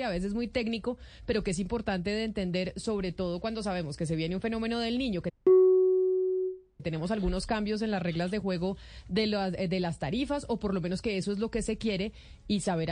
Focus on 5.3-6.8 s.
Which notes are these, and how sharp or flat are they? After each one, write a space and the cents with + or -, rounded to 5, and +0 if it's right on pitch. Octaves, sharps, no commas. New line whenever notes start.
F#4 +10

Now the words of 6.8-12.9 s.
tenemos algunos cambios en las reglas de juego de, las, de las tarifas o por lo menos que eso es lo que se quiere y saber